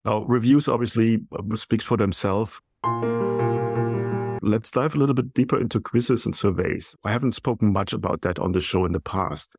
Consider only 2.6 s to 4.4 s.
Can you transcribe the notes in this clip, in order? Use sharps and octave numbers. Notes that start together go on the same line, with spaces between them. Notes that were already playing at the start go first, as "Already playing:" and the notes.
A#2 C6
A#3
G3
A#2
A#2
A#2
G3
G3